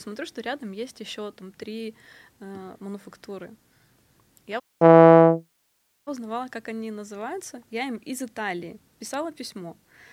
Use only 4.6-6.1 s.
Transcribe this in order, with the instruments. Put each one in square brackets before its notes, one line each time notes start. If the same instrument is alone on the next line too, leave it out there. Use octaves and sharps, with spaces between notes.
[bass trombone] E3